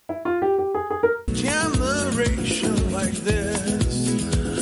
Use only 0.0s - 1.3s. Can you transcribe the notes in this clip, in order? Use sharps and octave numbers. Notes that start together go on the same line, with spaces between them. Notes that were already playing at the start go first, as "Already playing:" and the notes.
E4
F4
G4
G4
G#4
G#4
A#4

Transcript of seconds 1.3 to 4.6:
generation like this.